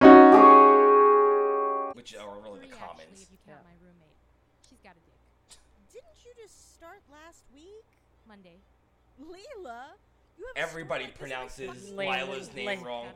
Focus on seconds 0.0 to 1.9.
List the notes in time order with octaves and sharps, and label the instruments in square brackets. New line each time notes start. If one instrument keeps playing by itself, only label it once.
[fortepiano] C#4 D#4 F#4
[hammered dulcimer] G4 G#4 C#5